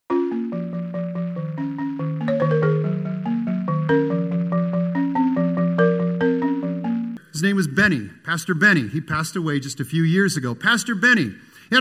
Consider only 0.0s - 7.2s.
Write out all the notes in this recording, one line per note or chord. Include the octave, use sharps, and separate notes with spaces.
C#4 F4
A#3
F3
F3
F3
F3
D#3
C#4
C#4
D#3
A#3
C#5
D#3 C5
A#4
D#3 G#4
F#3
F#3
A#3
F#3
D#3
C#4 A#4
F3
F3
F3
F3
C#4
C4
F3
F3
F3 A#4
F3
C4 A#4
C#4
F3
A#3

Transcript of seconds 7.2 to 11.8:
his name was Benny, Pastor Benny. He passed away just a few years ago. Pastor Benny, he had